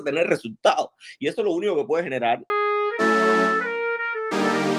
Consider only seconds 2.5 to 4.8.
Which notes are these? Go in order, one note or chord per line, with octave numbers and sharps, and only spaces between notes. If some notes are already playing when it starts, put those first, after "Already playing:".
Already playing: G#4
A#4
F#3 A3 C#4 E4 A4
B4
A#4
A#4
A4
D3 G3 A#3 D#4 G4 G#4
A4
A#4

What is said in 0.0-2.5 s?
tener resultados. Y eso lo único que puede generar